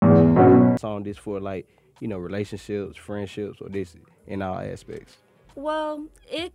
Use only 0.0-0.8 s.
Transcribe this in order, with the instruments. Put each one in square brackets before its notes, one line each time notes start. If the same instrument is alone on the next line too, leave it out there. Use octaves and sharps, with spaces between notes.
[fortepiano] E2
B2 F#3 C#4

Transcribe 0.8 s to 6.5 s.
song this for like you know relationships friendships or this in all aspects Well, it